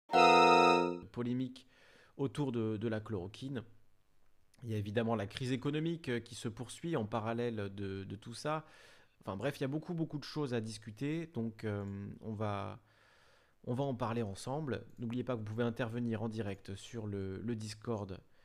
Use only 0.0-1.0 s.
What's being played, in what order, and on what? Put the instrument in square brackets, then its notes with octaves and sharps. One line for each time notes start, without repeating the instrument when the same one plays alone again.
[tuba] F2 [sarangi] A#4 [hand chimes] B4 F5 F#5 [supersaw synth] D#6 E6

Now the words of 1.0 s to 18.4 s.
polémique autour de, la chloroquine. Il y a évidemment la crise économique qui se poursuit en parallèle de, tout ça. Enfin bref, il y a beaucoup beaucoup de choses à discuter, donc on va on va en parler ensemble. N'oubliez pas que vous pouvez intervenir en direct sur le, Discord